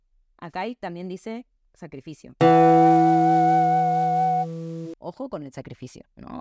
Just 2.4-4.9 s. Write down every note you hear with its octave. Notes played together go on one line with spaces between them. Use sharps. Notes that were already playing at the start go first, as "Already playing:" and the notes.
E3 F#5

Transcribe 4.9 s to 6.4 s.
Ojo con el sacrificio, ¿no?